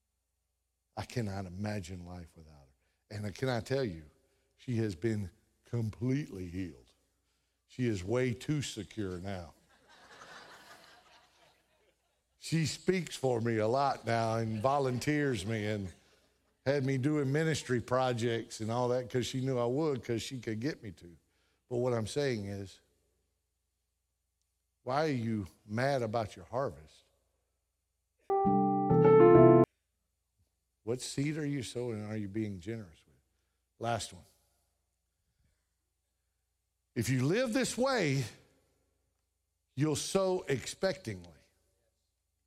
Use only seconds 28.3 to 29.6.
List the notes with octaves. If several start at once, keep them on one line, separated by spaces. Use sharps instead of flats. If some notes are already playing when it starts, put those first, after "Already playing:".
Already playing: G4
C3 G3 D4 A4
C3 E3 B3 A4
A4
F4
C3 E3 B3 E4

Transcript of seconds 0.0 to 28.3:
I cannot imagine life without her. And can I tell you, she has been completely healed. She is way too secure now. she speaks for me a lot now and volunteers me and had me doing ministry projects and all that because she knew I would because she could get me to. But what I'm saying is, why are you mad about your harvest?